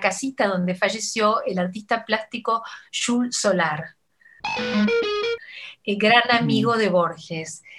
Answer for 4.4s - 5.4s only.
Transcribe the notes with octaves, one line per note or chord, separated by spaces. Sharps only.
G#5 A5
A3 B4
G#3
A#4
G#4
A#4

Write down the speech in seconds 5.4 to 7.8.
el gran mm. amigo de Borges.